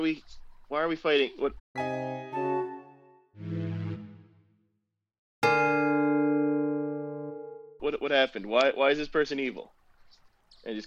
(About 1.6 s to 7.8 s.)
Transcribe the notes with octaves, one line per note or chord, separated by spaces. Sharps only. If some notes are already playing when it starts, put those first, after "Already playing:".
C3 D#4 G#5 B6
C#3 F#4 A5
G#2 E3
D3 A#4 G#5 C7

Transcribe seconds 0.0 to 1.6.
we? Why are we fighting? What?